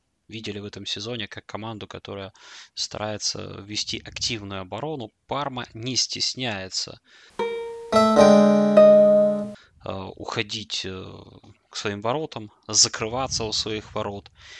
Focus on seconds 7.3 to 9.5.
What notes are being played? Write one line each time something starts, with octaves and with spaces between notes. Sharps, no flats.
A#4
A3 E5
D3 G#3 G5
D#5